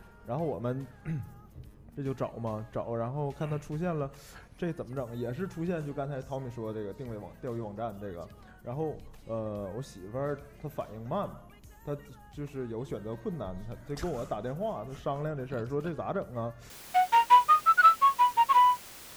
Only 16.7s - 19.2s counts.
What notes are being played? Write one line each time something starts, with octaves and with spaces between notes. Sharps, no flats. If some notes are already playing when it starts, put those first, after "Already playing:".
F#5
A#5
B5
D#6
E6
F#6
E6
C#6
B5
A#5
C#6
B5